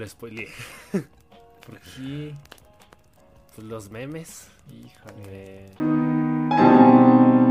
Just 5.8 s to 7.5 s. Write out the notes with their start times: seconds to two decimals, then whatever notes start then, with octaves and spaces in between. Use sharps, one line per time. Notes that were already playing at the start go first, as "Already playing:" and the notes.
Already playing: D#3 B3 D#4
6.51 G#5
6.57 B2 G3 C4 D#4 A5